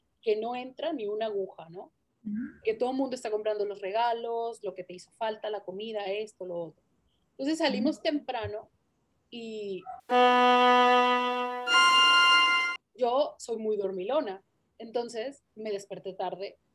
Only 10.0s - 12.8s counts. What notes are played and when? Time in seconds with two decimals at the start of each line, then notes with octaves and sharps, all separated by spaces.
10.11 B3
11.69 C6 F6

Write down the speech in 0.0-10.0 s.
que no entra ni una aguja, ¿no? Que todo el mundo está comprando los regalos, lo que te hizo falta, la comida, esto, lo otro. Entonces salimos temprano y